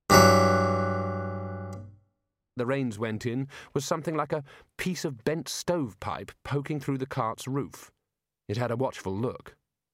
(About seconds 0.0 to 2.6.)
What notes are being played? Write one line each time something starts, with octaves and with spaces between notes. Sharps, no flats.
G2 E3 F#3 E5